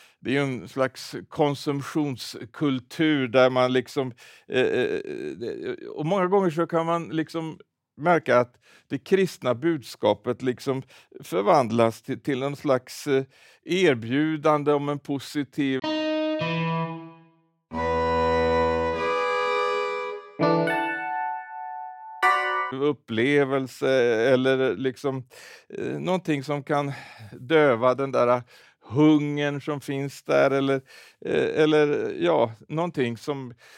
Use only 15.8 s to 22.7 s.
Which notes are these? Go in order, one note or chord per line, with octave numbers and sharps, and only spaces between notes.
D#4
E3
E2 B4
G#4 B4 D5
D3 E3 D4
F#5 A5
F#4 C5 D5 F#5 A#5 B5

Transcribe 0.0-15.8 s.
det är en slags konsumtionskultur där man liksom... Eh, eh, eh och många gånger så kan man liksom märka att det kristna budskapet liksom förvandlas till, till någon slags eh, erbjudande om en positiv